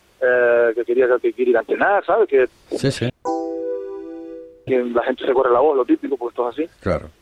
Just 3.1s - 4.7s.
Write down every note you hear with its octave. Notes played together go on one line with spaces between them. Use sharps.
E4 G4 B4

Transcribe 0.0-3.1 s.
eh, que quería que quiere ir a entrenar, ¿sabes? Que, Sí, sí.